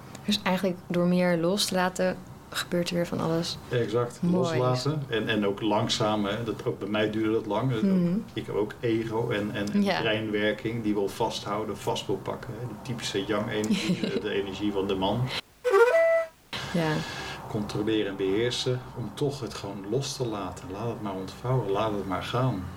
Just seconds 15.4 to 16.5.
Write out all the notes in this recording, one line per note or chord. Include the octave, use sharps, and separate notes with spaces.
B4
G4
A#4
B4
E5